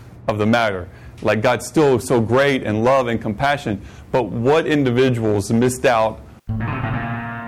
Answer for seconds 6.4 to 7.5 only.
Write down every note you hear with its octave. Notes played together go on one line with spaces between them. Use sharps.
A2
A#2
D3
C3
A2
A#2